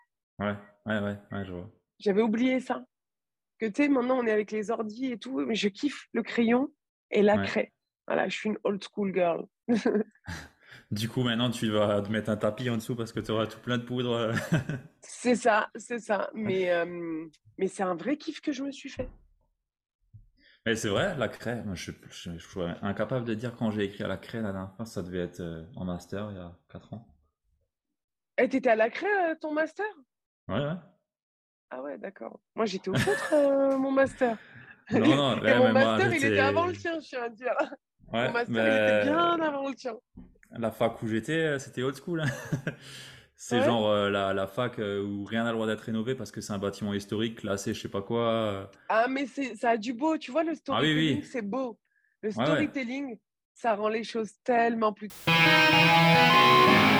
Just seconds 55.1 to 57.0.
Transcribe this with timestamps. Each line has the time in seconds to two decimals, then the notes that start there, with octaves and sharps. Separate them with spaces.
55.28 E3
55.46 D#4
55.73 E3 G#5
56.15 B3
56.30 F#4 C6
56.68 G#3 C4